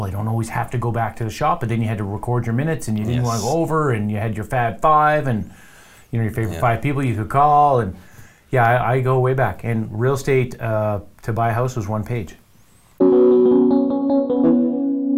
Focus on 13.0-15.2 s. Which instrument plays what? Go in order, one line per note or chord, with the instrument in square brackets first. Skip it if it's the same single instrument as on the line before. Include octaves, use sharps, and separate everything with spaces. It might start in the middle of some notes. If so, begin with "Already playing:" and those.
Already playing: [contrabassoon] F#3 [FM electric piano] B3 C#4
[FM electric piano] B3
B3
B3
C#4
C#4
C#4
C#4
B3
[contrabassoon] E3